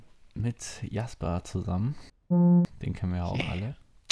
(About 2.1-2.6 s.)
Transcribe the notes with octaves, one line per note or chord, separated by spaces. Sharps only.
F3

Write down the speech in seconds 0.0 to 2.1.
mit Jasper zusammen.